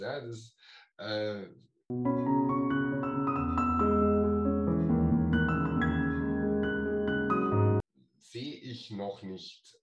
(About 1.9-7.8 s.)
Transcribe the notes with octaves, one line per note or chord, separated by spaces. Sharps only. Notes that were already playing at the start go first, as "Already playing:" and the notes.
Already playing: B2
C#4 B5
C#3 A#5
C#4 C#6
C#3 F#6
C#4
E6
C#3
D#6
E2 E6
E2 E6
G#3 E6
G#3
G#3
C#4
E3
D#2
D#2
D#2 F#6
E6
C#3
E6
D#2 G#6
C#3
G#3
G#3
G#3 F#6
G#3
C#3 F#6
F#3 D#6
G#2